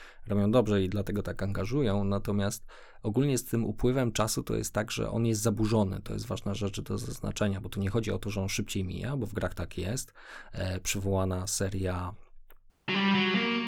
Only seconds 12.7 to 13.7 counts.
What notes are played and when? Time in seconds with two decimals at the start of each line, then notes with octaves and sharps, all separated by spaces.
12.89 F#3
12.94 G3
13.15 F#3
13.35 A#3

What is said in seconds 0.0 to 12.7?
robią dobrze i dlatego tak angażują. Natomiast ogólnie z tym upływem czasu to jest tak, że on jest zaburzony. To jest ważna rzecz do zaznaczenia, bo tu nie chodzi o to, że on szybciej mija, bo w grach tak jest. E, przywołana seria